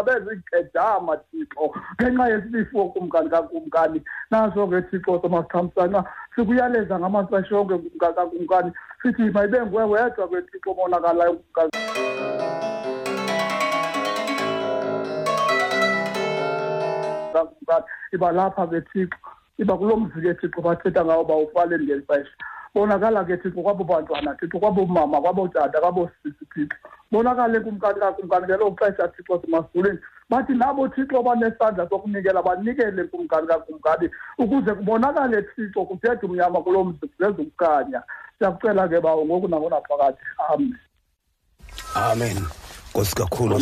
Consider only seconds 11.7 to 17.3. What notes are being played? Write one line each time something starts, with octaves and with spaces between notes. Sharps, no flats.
A3 E5
C#5
C3 D#5
C#2
E3
A3
C3
C2 C#5
A4
E3 E4
C#4
C4 D#4
C#4
E3 C#4
E4
G#2 C#4
D#4
A3 C4
C#4
A1 E4
G#2
A1
D#3
A3 C#5
D#5
C3 E5
F#5
C2 E5
E5
E3
G#4
D#2 A4
C#3
D#2
E3
D#4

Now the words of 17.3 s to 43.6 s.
kakumkani iba lapha ke thixo iba kulo mzi kethixo bathetha ngawo bawufaleni ngeli xesha bonakala ke thixo kwabo bantwana thixo kwabo mama kwabo tata kwabo sisi thixo bonakale kumkani kakumkani ngelo xesha thixo semazulwini bathi nabo thixo banesandla sokunikela banikele kumkani kakumkani ukuze kubonakale thixo kuthethe umnyama kulo mzi ukukhanya siyakucela ke bawo ngoku nangonaphakathi amen. Amen. Nkosi kakhulu